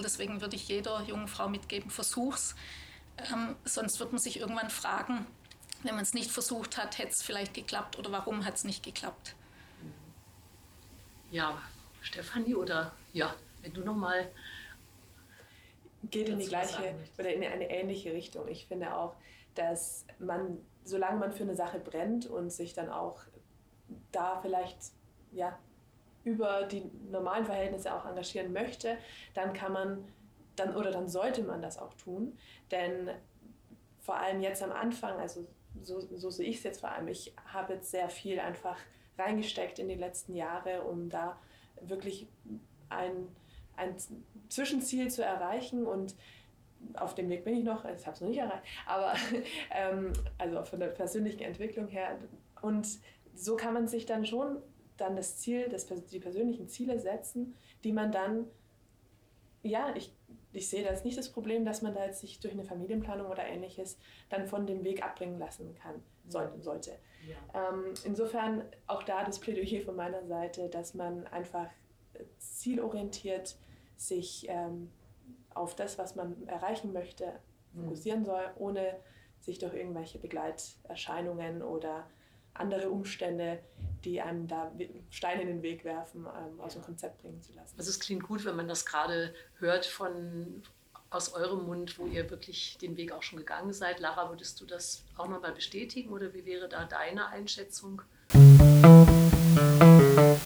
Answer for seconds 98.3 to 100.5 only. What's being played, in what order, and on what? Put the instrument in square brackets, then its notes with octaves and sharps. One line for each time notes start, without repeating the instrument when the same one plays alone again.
[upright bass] C#3
D3
E3
E3
E3
D3
E3
C#3
D3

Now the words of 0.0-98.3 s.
Deswegen würde ich jeder jungen Frau mitgeben, versuch's. Ähm, sonst wird man sich irgendwann fragen, wenn man es nicht versucht hat, hätte es vielleicht geklappt oder warum hat es nicht geklappt? Ja, Stefanie oder ja, wenn du noch mal geht in die gleiche oder in eine ähnliche Richtung. Ich finde auch, dass man, solange man für eine Sache brennt und sich dann auch da vielleicht ja, über die normalen Verhältnisse auch engagieren möchte, dann kann man dann oder dann sollte man das auch tun. Denn vor allem jetzt am Anfang, also so, so sehe ich es jetzt vor allem, ich habe jetzt sehr viel einfach reingesteckt in die letzten Jahre, um da wirklich ein ein Zwischenziel zu erreichen und auf dem Weg bin ich noch, ich habe es noch nicht erreicht, aber ähm, also von der persönlichen Entwicklung her. Und so kann man sich dann schon dann das Ziel, das, die persönlichen Ziele setzen, die man dann, ja, ich, ich sehe das nicht das Problem, dass man da jetzt sich durch eine Familienplanung oder ähnliches dann von dem Weg abbringen lassen kann, sollte. sollte. Ja. Ähm, insofern auch da das Plädoyer von meiner Seite, dass man einfach zielorientiert sich ähm, auf das, was man erreichen möchte, fokussieren mhm. soll, ohne sich durch irgendwelche Begleiterscheinungen oder andere Umstände, die einem da Steine in den Weg werfen, ähm, aus dem Konzept bringen zu lassen. Also es klingt gut, wenn man das gerade hört von aus eurem Mund, wo ihr wirklich den Weg auch schon gegangen seid. Lara, würdest du das auch nochmal bestätigen oder wie wäre da deine Einschätzung?